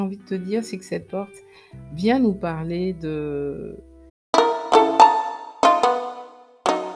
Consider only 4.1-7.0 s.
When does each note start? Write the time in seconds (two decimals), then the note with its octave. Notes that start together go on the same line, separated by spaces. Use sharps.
4.34 E4 A#4
4.72 C#3 E4 A4
5.00 A5 A#5
5.63 D#4 F4
5.83 B3
6.66 F#3 D#4